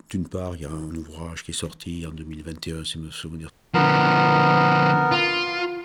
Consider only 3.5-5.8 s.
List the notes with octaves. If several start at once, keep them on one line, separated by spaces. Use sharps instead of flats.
D3 F3 B3 A#4
F4